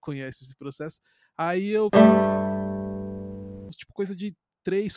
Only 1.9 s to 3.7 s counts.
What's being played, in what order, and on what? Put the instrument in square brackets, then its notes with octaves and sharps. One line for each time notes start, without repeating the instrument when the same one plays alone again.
[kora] G2 G3 A3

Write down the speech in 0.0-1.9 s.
conhece esse processo. Aí eu,